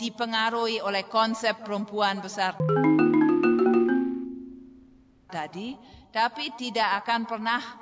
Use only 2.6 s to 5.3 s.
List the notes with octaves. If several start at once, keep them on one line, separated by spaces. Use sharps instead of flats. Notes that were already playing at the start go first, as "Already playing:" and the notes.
Already playing: D#3
G#4
C4
D#4
A#3 F4
D#4
C#4
F4
A#3 F4
F#4
A#3
F4
C4